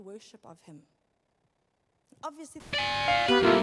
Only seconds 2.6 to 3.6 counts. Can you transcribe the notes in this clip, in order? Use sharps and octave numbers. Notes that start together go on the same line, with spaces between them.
D5 G#5
F5
B3 G4 B4
C2 B2 A#3 E4 F4 A4